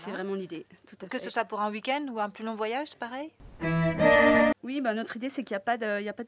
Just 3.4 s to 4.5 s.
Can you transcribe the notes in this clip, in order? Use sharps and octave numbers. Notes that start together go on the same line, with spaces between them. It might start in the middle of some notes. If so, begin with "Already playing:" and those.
E3 E4
A#3 D4 D#5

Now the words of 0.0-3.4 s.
C'est vraiment l'idée. Tout à Que ce soit pour un week-end ou un plus long voyage, pareil?